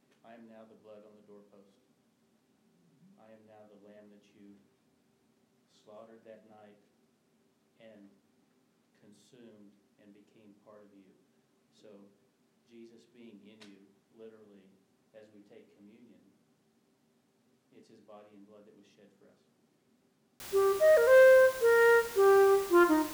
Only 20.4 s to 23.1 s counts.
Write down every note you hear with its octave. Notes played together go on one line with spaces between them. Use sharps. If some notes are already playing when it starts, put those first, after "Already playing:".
G4
D#5
A#4
C5
A#4
G4
F4
D#4